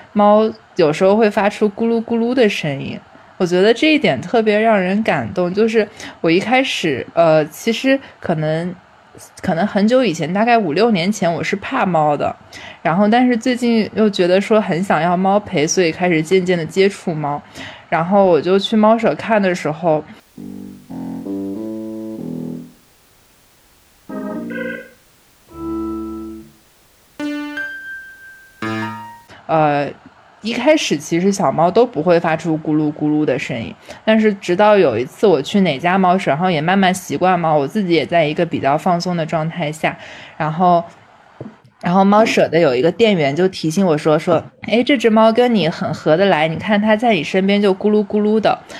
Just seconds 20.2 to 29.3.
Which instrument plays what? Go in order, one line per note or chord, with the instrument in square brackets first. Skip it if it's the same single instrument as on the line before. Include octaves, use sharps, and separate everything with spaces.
[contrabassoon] G1
F1
G2
A2
E1
[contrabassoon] C2 [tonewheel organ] G#3 D#4
[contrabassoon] A#1
[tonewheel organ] B4 C5
[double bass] D2 E4
[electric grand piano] D4
G6
A2
A#5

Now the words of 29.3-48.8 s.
呃，一开始其实小猫都不会发出咕噜咕噜的声音，但是直到有一次我去哪家猫舍，然后也慢慢习惯猫，我自己也在一个比较放松的状态下，然后。然后猫舍的有一个店员就提醒我说说，哎，这只猫跟你很合得来，你看它在你身边就咕噜咕噜的。